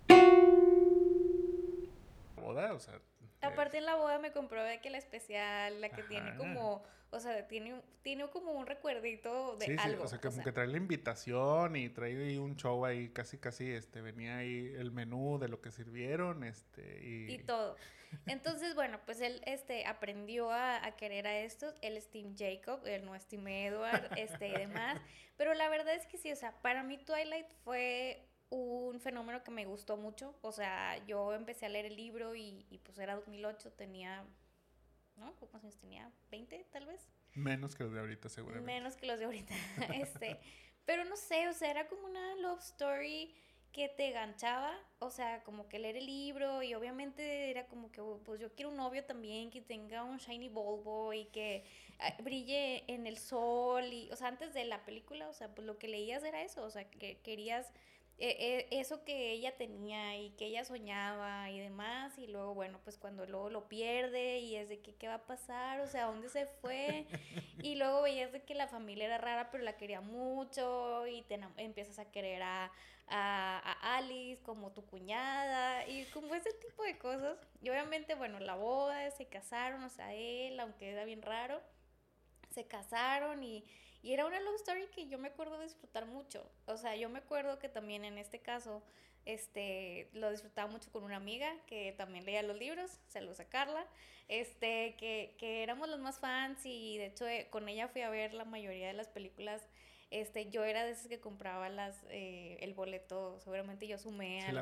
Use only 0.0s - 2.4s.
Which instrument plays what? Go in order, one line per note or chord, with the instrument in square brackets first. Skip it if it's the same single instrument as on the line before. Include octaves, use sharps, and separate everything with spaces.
[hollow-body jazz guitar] F4 F#4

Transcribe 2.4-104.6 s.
boda, o sea. Aparte en la boda me compró de que la especial, la que tiene como, o sea, tiene, tiene como un recuerdito de algo. Sí, o sea, como que trae la invitación y trae un show ahí, casi, casi, este, venía ahí el menú de lo que sirvieron, este, y... Y todo. Entonces, bueno, pues él, este, aprendió a, a querer a estos, él es Team Jake él no estimé Edward, este y demás. Pero la verdad es que sí, o sea, para mí Twilight fue un fenómeno que me gustó mucho. O sea, yo empecé a leer el libro y, pues era 2008, tenía, ¿no? ¿Cuántos años tenía? ¿20 tal vez? Menos que los de ahorita, seguramente. Menos que los de ahorita. este, pero no sé, o sea, era como una love story que te ganchaba, o sea, como que leer el libro y obviamente era como que, oh, pues yo quiero un novio también que tenga un shiny bulbo y que ah, brille en el sol y, o sea, antes de la película, o sea, pues lo que leías era eso, o sea, que querías eh, eh, eso que ella tenía y que ella soñaba y demás, y luego, bueno, pues cuando luego lo pierde y es de que, ¿qué va a pasar? O sea, ¿dónde se fue? Y luego veías de que la familia era rara, pero la quería mucho y te empiezas a querer a, a, Alice como tu cuñada y como ese tipo de cosas. Y obviamente, bueno, la boda, se casaron, o sea, él, aunque era bien raro, se casaron y y era una love story que yo me acuerdo disfrutar mucho. O sea, yo me acuerdo que también en este caso este, lo disfrutaba mucho con una amiga que también leía los libros, saludos a Carla, este, que, que éramos los más fans y de hecho eh, con ella fui a ver la mayoría de las películas este, yo era de esas que compraba las, eh, el boleto, seguramente yo sumé al